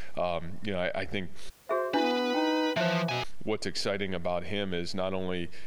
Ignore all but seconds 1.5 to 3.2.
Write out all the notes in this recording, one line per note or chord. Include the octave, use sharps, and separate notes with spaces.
F#4 G#4 C5 E5
B3 D4 E4 B4
D#4 G5
E3 F3 C5 C#5 E5
B2 F#4 G#5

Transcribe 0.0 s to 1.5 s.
um, you know, I, I, think